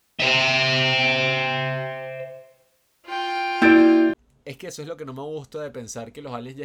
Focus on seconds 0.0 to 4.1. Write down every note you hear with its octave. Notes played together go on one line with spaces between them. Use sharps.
C5 E5
F4 G5
A#3 E4 F#4 D5 G6 A6 D7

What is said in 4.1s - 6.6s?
es que eso es lo que no me gusta de pensar que los aliens ya